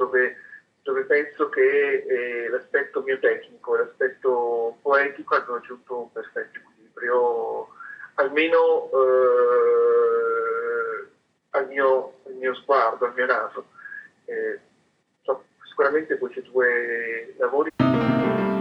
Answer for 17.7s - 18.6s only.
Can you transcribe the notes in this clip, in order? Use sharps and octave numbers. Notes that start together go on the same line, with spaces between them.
C3 D#4
C3 A#3
C4
C3
A#3
G3 A3
G3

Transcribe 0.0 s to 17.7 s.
dove, dove penso che eh, l'aspetto mio tecnico e l'aspetto poetico hanno raggiunto un perfetto equilibrio, almeno eh, al, mio, al, mio, sguardo, al mio naso. Eh, so, sicuramente questi due lavori